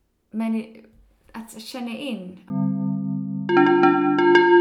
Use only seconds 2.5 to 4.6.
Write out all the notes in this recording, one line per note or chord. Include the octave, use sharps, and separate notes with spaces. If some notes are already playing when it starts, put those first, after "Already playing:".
Already playing: D3 G3 C4
F4
D4
F4
D4
F4
F4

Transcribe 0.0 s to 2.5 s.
men att känna in,